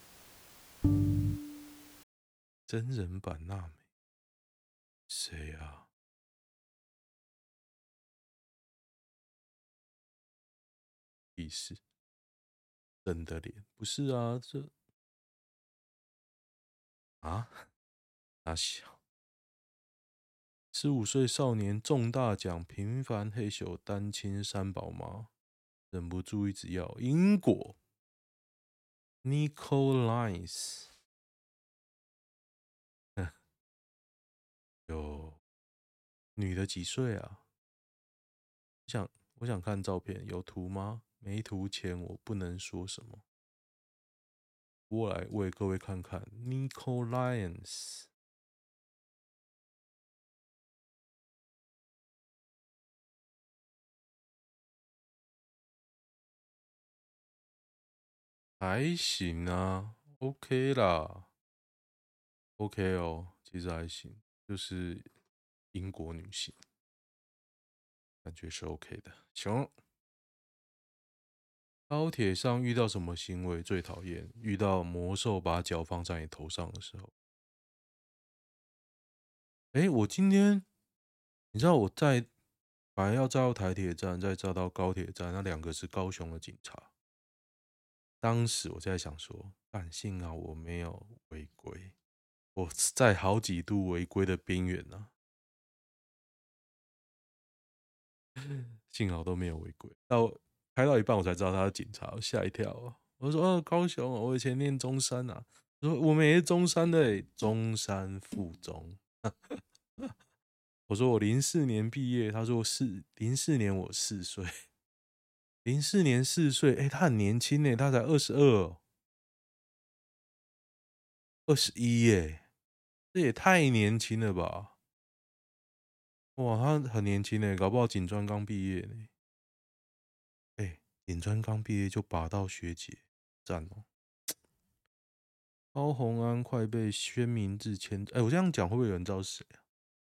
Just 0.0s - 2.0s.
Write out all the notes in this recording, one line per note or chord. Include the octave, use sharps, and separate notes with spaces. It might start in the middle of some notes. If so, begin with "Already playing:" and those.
A1 G2 D3 D4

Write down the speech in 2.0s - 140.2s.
真人版娜美，谁呀？意思？真的脸？不是啊，这啊，阿小。十五岁少年中大奖，平凡黑手单亲三宝妈，忍不住一直要英国。Nicolines，有女的几岁啊？我想，我想看照片，有图吗？没图前我不能说什么。我来为各位看看 Nicolines。还行啊，OK 啦，OK 哦，其实还行，就是 英国女性，感觉是 OK 的。行，高铁上遇到什么行为最讨厌？遇到魔兽把脚放在你头上的时候。哎，我今天，你知道我在本来要到台铁站，再照到高铁站，那两个是高雄的警察。当时我就在想说，但幸好我没有违规，我在好几度违规的边缘呢。幸好都没有违规，到开到一半我才知道他是警察，我吓一跳。我说：“哦，高雄，我以前念中山啊。”我说：“我们也是中山的，中山附中。”我说：“我零四年毕业。”他说：“四零四年，我四岁。”零四年四岁，哎，他很年轻呢，他才二十二。二十一耶，这也太年轻了吧！哇，他很年轻呢，搞不好警专刚毕业呢。尹川刚毕业就拔到学姐，赞哦！高虹安快被宣明志签，哎，我这样讲会不会有人知道是谁啊？